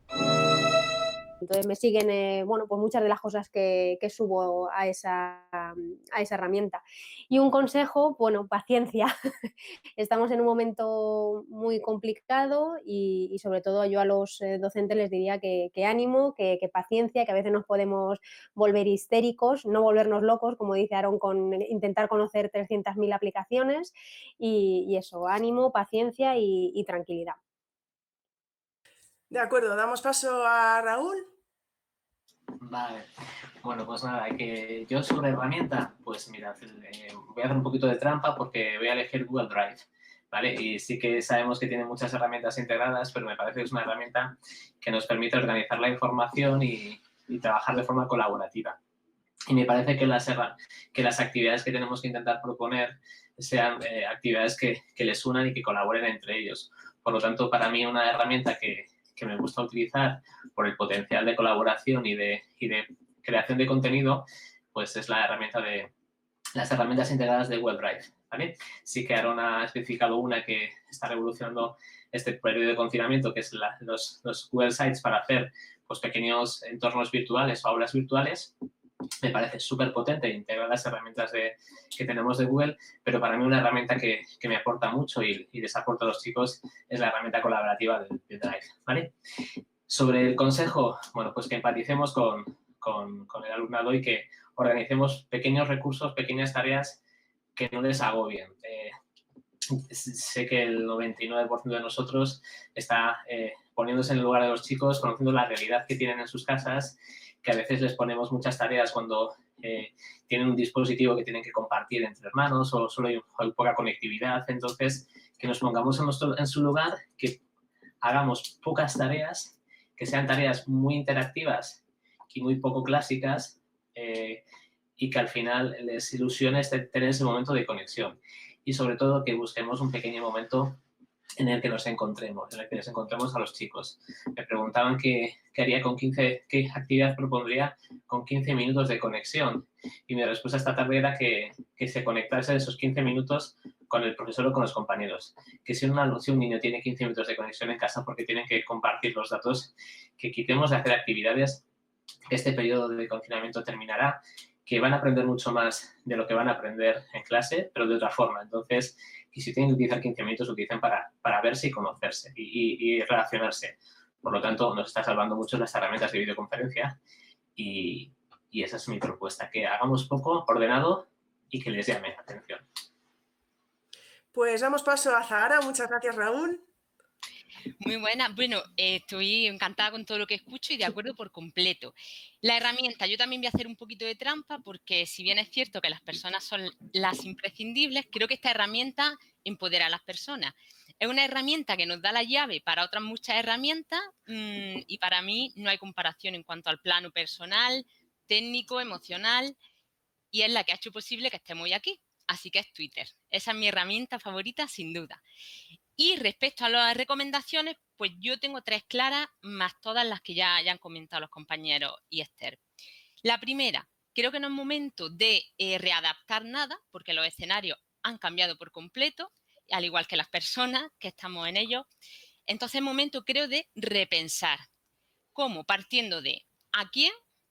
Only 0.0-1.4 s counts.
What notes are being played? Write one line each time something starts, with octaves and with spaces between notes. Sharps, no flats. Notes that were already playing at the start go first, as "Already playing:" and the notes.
C3 D#3 G3 A#3 C#4 E5 E6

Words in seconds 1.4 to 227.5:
Entonces me siguen, bueno, pues muchas de las cosas que, que subo a esa, a esa herramienta. Y un consejo, bueno, paciencia. Estamos en un momento muy complicado y, y sobre todo yo a los eh, docentes les diría que, ánimo, que, paciencia, que a veces nos podemos volver histéricos, no volvernos locos, como dice Aaron, con intentar conocer 300.000 aplicaciones y, eso, ánimo, paciencia y, tranquilidad. De acuerdo, damos paso a Raúl. Vale, bueno, pues nada, que yo sobre herramienta, pues mira, eh, voy a hacer un poquito de trampa porque voy a elegir Google Drive. Y sí que sabemos que tiene muchas herramientas integradas, pero me parece que es una herramienta que nos permite organizar la información y, trabajar de forma colaborativa. Y me parece que las, que las actividades que tenemos que intentar proponer sean eh, actividades que, les unan y que colaboren entre ellos. Por lo tanto, para mí una herramienta que, me gusta utilizar por el potencial de colaboración y de, y de creación de contenido, pues es la herramienta de las herramientas integradas de WebDrive. Sí que Aaron ha especificado una que está revolucionando este periodo de confinamiento, que es los, los, Google Sites para hacer pues, pequeños entornos virtuales o aulas virtuales. Me parece súper potente e integra las herramientas de, que tenemos de Google, pero para mí una herramienta que, que me aporta mucho y, les aporta a los chicos es la herramienta colaborativa de, Drive, ¿vale? Sobre el consejo, bueno, pues que empaticemos con, con, con el alumnado y que organicemos pequeños recursos, pequeñas tareas que no les agobien. Eh, sé que el 99% de nosotros está eh, poniéndose en el lugar de los chicos, conociendo la realidad que tienen en sus casas, que a veces les ponemos muchas tareas cuando eh, tienen un dispositivo que tienen que compartir entre hermanos o solo hay, poca conectividad. Entonces, que nos pongamos en, su lugar, que hagamos pocas tareas, que sean tareas muy interactivas y muy poco clásicas, y que al final les ilusione este, tener ese momento de conexión. Y sobre todo que busquemos un pequeño momento en el que nos encontremos, en el que nos encontremos a los chicos. Me preguntaban qué, qué haría con 15, qué actividad propondría con 15 minutos de conexión. Y mi respuesta esta tarde era que, que se conectase esos 15 minutos con el profesor o con los compañeros. Que si, una, si un niño tiene 15 minutos de conexión en casa porque tiene que compartir los datos, que quitemos de hacer actividades, que este periodo de confinamiento terminará que van a aprender mucho más de lo que van a aprender en clase, pero de otra forma. Entonces, y si tienen que utilizar 15 minutos, utilizan para, para verse y conocerse y, relacionarse. Por lo tanto, nos está salvando mucho las herramientas de videoconferencia y, y esa es mi propuesta, que hagamos poco, ordenado y que les llame la atención. Pues damos paso a Zahara. Muchas gracias, Raúl. Muy buena. Bueno, eh, estoy encantada con todo lo que escucho y de acuerdo por completo. La herramienta, yo también voy a hacer un poquito de trampa porque si bien es cierto que las personas son las imprescindibles, creo que esta herramienta empodera a las personas. Es una herramienta que nos da la llave para otras muchas herramientas mm, y para mí no hay comparación en cuanto al plano personal, técnico, emocional y es la que ha hecho posible que estemos hoy aquí. Así que es Twitter. Esa es mi herramienta favorita, sin duda. Y respecto a las recomendaciones, pues yo tengo tres claras, más todas las que ya, han comentado los compañeros y Esther. La primera, creo que no es momento de eh, readaptar nada, porque los escenarios han cambiado por completo, al igual que las personas que estamos en ellos. Entonces es momento, creo, de repensar. ¿Cómo? Partiendo de a quién,